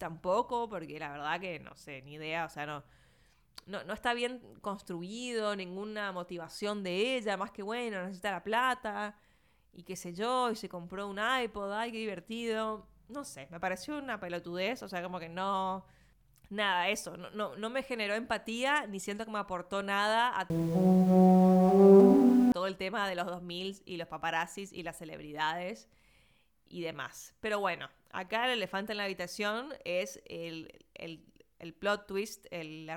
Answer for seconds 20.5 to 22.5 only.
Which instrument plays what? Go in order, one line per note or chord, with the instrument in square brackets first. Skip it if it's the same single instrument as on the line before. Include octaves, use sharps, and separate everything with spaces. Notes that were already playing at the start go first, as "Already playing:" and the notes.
Already playing: [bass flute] E3
F#3
F#3
G3
B3
C#4
B3